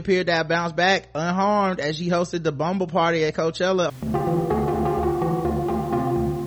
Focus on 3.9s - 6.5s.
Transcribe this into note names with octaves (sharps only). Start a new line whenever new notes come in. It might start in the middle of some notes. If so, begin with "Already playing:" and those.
Already playing: C3
D2
F4 G4
E3
D2 F#4 G#4
F4 G4
D2
F4 G4
D2
F#4
E3 F#4
D2 F4
D2 F4 G4
C3 F4 G4
D2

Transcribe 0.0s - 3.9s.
appeared to have bounced back unharmed as she hosted the Bumble party at Coachella